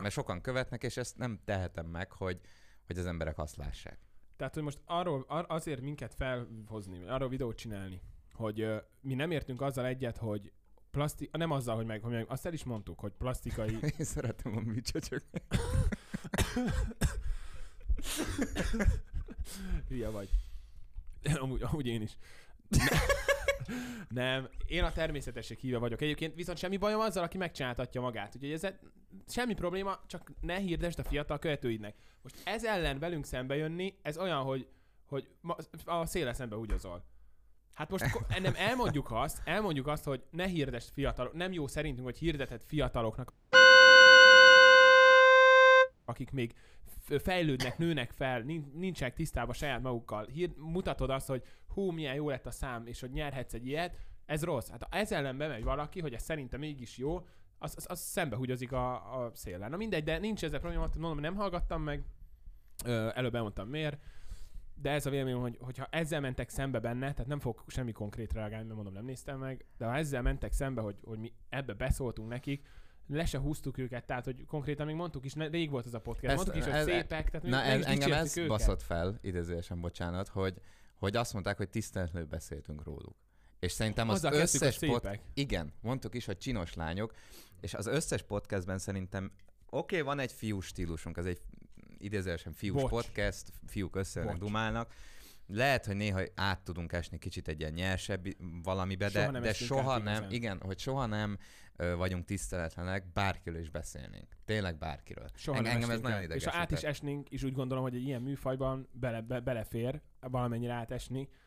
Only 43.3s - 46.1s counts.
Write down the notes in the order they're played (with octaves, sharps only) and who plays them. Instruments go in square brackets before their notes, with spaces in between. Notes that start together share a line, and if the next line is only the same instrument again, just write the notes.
[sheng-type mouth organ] C5 [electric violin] F#6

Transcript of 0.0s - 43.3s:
Mert sokan követnek, és ezt nem tehetem meg, hogy, hogy az emberek azt lássák. Tehát, hogy most arról, ar- azért minket felhozni, arról videót csinálni, hogy ö, mi nem értünk azzal egyet, hogy plastik, nem azzal, hogy meg, hogy meg azt el is mondtuk, hogy plastikai Én szeretem a műcsöcsök. Hülye vagy. Amúgy, amúgy én is. Nem, én a természetesség híve vagyok. Egyébként viszont semmi bajom azzal, aki megcsináltatja magát. Úgyhogy ez semmi probléma, csak ne hirdesd a fiatal követőidnek. Most ez ellen velünk szembe jönni, ez olyan, hogy, hogy ma, a széle szembe húgyozol. Hát most nem elmondjuk azt, elmondjuk azt, hogy ne hirdesd fiatalok, nem jó szerintünk, hogy hirdeted fiataloknak,